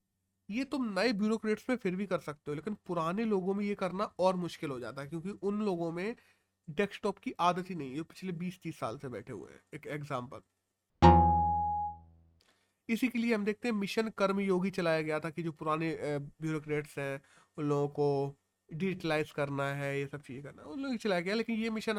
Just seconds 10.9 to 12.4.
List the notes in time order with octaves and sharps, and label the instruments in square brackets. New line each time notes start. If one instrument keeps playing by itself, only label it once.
[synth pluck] E2 F3 A#5 [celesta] G#5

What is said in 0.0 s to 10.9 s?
ये तुम नए ब्यूरोक्रेट्स में फिर भी कर सकते हो, लेकिन पुराने लोगों में ये करना और मुश्किल हो जाता है, क्योंकि उन लोगों में डेस्कटॉप की आदत ही नहीं है पिछले 20-30 साल से बैठे हुए हैं, एक एग्ज़ाम्पल